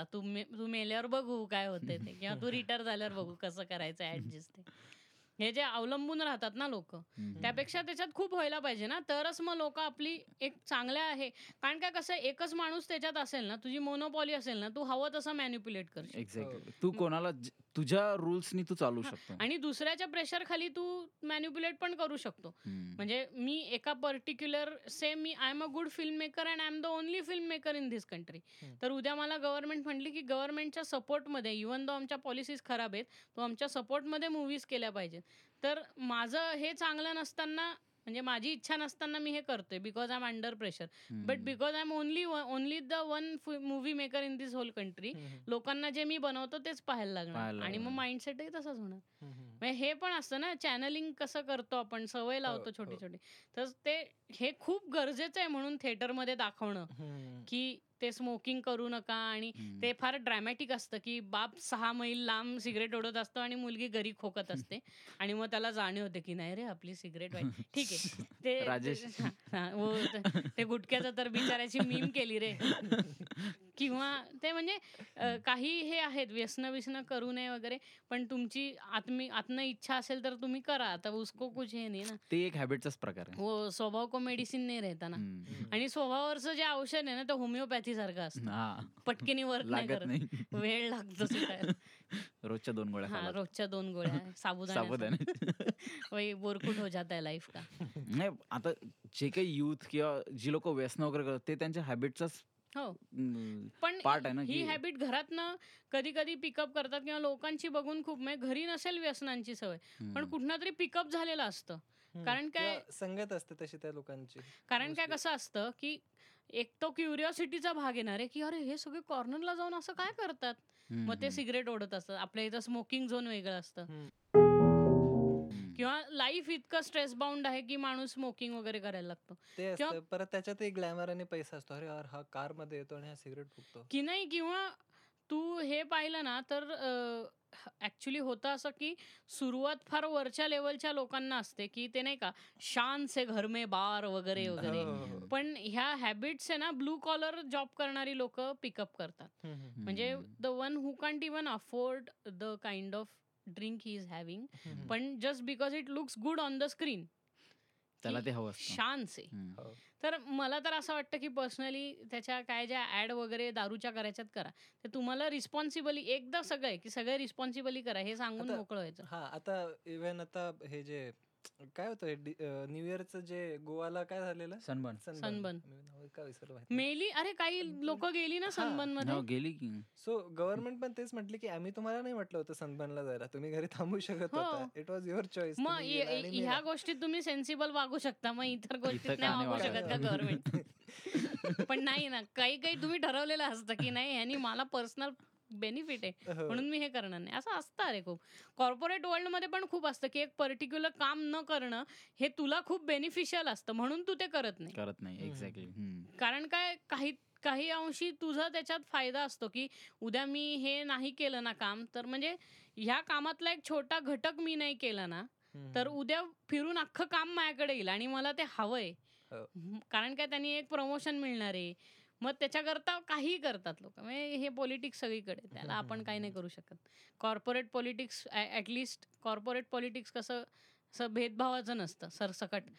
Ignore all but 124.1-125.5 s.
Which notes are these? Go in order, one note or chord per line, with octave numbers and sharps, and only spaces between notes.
E1 G#4
E2
C3
D#2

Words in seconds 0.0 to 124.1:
तू तू मेल्यावर बघू काय होते ते किंवा तू रिटायर झाल्यावर बघू कसं करायचं ऍडजस्ट ते. हे जे अवलंबून राहतात ना लोक त्यापेक्षा त्याच्यात खूप व्हायला पाहिजे ना. तरच मग लोक आपली एक चांगल्या आहे. कारण काय कसं एकच माणूस त्याच्यात असेल ना तुझी मोनोपॉली असेल ना तू हवं तसं मॅन्युप्युलेट एक्झॅक्टली तू कोणाला तुझ्या रुल्सनी तू चालू शकतो. आणि दुसऱ्याच्या प्रेशर खाली तू मॅन्युप्युलेट पण करू शकतो. म्हणजे मी एका particular say me I am a good film maker and I am the only film maker in this country तर उद्या मला गव्हर्नमेंट म्हटली की गव्हर्नमेंटच्या सपोर्टमध्ये इवन दो आमच्या पॉलिसीज खराब आहेत तो आमच्या सपोर्टमध्ये मूवीज केल्या पाहिजेत. तर माझं हे चांगलं नसताना म्हणजे माझी इच्छा नसताना मी हे करतोय because I am under pressure but because I am only only the one movie maker in this whole country लोकांना जे मी बनवतो तेच पाहायला लागणार. आणि मग. माइंडसेटही तसंच होणार. हे पण असतं ना चॅनलिंग कसं करतो आपण सवय लावतो हो, छोटी हो. छोटी तर ते हे खूप गरजेचं आहे म्हणून थिएटरमध्ये दाखवणं. की ते स्मोकिंग करू नका आणि. ते फार ड्रॅमॅटिक असतं की बाप सहा मैल लांब सिगरेट ओढत असतो आणि मुलगी घरी खोकत असते. आणि मग त्याला जाणीव होते की नाही रे आपली सिगरेट वाईट. ठीक आहे. ते राजेश. ते- हा, ते- गुटख्याचं तर बिचाराची मीम केली रे. किंवा ते म्हणजे काही हे आहेत व्यसन विसन करू नये वगैरे पण तुमची आत्मी आत्म इच्छा असेल तर तुम्ही करा. आता उसको कुछ हे नाही ना. ते एक हॅबिटचाच प्रकार आहे. हो स्वभाव को मेडिसिन नाही राहता ना. आणि स्वभावावरचं जे औषध आहे ना ते होमिओपॅथी सारखं असतं. हा. पटकेनी वर्क नाही लागत करत. नाही. वेळ लागतो. रोजच्या दोन गोळ्या हा. रोजच्या दोन गोळ्या. साबुदाणा बोरकुट हो जाता है लाईफ का? नाही आता जे काही युथ किंवा जी लोक व्यसन वगैरे करतात ते त्यांच्या हॅबिटचाच हो. पण पार्ट आहे ना ही हॅबिट घरातनं कधी कधी पिकअप करतात किंवा लोकांची बघून खूप म्हणजे घरी नसेल व्यसनांची सवय पण कुठनं तरी पिकअप झालेलं असतं. कारण काय संगत असते तशी त्या लोकांची. कारण काय कसं असतं की एक तो क्युरिओसिटीचा भाग येणार आहे की अरे हे सगळे कॉर्नरला जाऊन असं काय करतात? मग ते सिगरेट ओढत असतात. आपल्या इथं स्मोकिंग झोन वेगळं असतं.